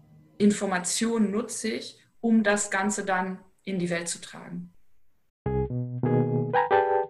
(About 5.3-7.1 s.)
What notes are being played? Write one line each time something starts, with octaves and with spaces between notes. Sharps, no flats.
C2 G#4
B2
B2 D#3 A#3 G#4
B4 G5 G#5 A#5 B5
G4 G#4 B4 D5 G5 A5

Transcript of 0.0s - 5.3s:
Informationen nutze ich, um das Ganze dann in die Welt zu tragen.